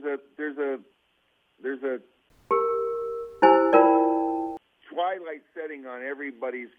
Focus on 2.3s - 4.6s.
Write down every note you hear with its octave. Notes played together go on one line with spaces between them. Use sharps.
G4 A#4 E6
E4 G4 C5 G#5 E6
E4 F4 A#4 D5 G5 A5